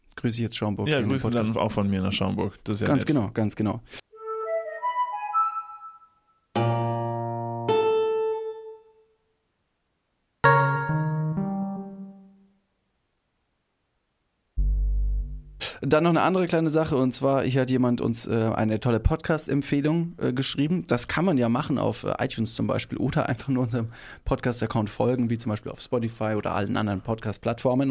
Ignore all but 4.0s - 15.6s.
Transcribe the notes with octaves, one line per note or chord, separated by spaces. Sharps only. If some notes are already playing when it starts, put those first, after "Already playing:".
A4
E5
D#5
B5
G#5
E6
A#2
A4
C#3 A#4 C#5
D#3
G3
G1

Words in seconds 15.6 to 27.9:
Dann noch eine andere kleine Sache und zwar, hier hat jemand uns äh, eine tolle Podcast-Empfehlung äh, geschrieben. Das kann man ja machen auf äh, iTunes zum Beispiel oder einfach nur unserem Podcast-Account folgen, wie zum Beispiel auf Spotify oder allen anderen Podcast-Plattformen.